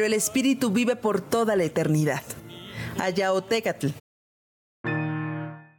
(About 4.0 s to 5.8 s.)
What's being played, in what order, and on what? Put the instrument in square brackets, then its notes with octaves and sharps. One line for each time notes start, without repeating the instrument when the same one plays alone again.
[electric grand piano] A#2 D#3 A6 D#7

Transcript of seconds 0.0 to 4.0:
el espíritu vive por toda la eternidad. Ayaotecatl,